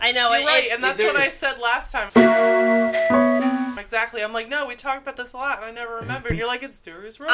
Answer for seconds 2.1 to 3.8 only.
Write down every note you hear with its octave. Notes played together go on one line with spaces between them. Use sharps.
A#3 F#4 E5
E5
B3 C#5
C4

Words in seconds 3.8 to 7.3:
Exactly. I'm like, no, we talked about this a lot, and I never remembered. You're like, it's Darius Rucker.